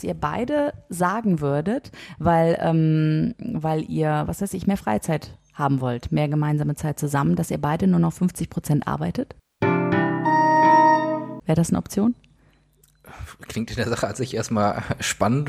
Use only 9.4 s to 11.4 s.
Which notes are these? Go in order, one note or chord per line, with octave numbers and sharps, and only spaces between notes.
C3 F3 D4
C3 E3 G3
D#4 A#5
A3 E4